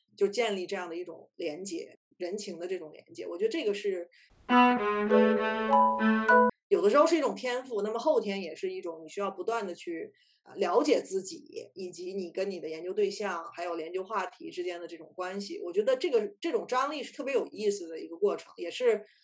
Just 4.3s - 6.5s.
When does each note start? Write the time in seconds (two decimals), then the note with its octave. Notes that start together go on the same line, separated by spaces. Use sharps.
4.50 B3 F#5 B5 E6
4.80 G#3
5.10 A3 G#4 B4 D5
5.39 A3
5.68 C#5 G#5 B5
5.99 A3
6.28 B4 E5 B5 F#6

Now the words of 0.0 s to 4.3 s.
就建立这样的一种连接，人情的这种连接，我觉得这个是